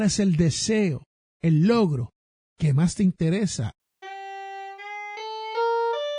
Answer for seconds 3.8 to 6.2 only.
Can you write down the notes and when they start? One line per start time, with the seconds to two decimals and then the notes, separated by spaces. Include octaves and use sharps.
4.03 G4
4.78 G#4
5.17 A4
5.55 A#4
5.93 D5